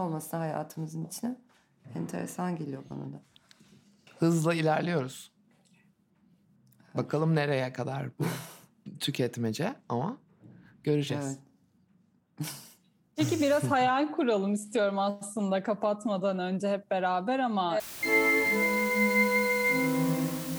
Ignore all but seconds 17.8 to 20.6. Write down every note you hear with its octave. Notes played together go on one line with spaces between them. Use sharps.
C#4 E4 A4 C7
G#3 B4
D#3 E3 C4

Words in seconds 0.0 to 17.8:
olması hayatımızın içine enteresan geliyor bana da. Hızla ilerliyoruz. Bakalım nereye kadar bu tüketmece ama göreceğiz. Evet. Peki biraz hayal kuralım istiyorum aslında kapatmadan önce hep beraber ama